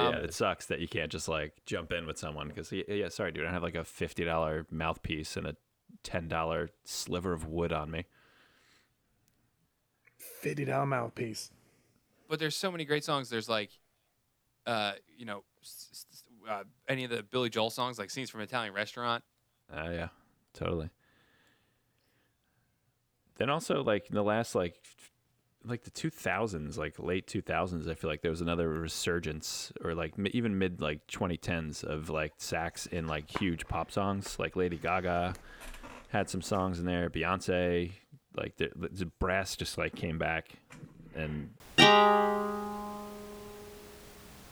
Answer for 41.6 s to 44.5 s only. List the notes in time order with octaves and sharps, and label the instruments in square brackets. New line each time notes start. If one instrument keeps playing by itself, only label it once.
[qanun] G#3 G4 G5 A#5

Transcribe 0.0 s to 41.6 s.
Um, yeah, it sucks that you can't just like jump in with someone because yeah, yeah, sorry, dude, I have like a fifty dollar mouthpiece and a ten dollar sliver of wood on me. Fifty dollar mouthpiece. But there's so many great songs. There's like, uh, you know, s- s- uh, any of the Billy Joel songs, like scenes from an Italian restaurant. Oh yeah, totally. Then also like in the last like like the 2000s, like late 2000s, I feel like there was another resurgence, or like even mid like 2010s of like sax in like huge pop songs. Like Lady Gaga had some songs in there. Beyonce, like the, the brass just like came back, and